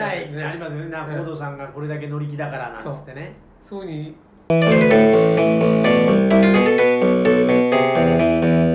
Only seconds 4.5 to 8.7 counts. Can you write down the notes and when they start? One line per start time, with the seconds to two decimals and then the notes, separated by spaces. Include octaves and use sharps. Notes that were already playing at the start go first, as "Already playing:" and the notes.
Already playing: E3
4.62 D5
4.67 D2 C5
4.81 B4
4.91 A2 A4
5.14 A1
5.37 E3
5.61 A1
5.84 B2 D5
6.08 C2
6.31 C2 E4
6.43 F4
6.54 B2 G#4
6.66 A4
6.78 B2 B4
7.02 B1
7.25 B1 A4
7.49 B2
7.72 C3 G#4
7.95 E2
8.19 E3
8.42 E2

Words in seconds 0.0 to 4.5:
たいな、い。ありますよね。中本さんがこれだけ乗り気だからなんつってね。そう。に